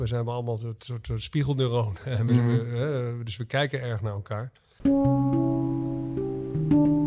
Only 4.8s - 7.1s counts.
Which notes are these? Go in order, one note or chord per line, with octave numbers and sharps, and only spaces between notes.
C#4
C3
E4
G4
D#3
D4
D4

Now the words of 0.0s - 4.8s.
We zijn allemaal een soort, soort spiegelneuroon. Mm dus we kijken erg naar elkaar.